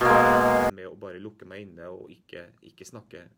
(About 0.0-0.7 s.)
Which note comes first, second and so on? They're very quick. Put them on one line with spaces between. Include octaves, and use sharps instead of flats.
B2 A#3 G#3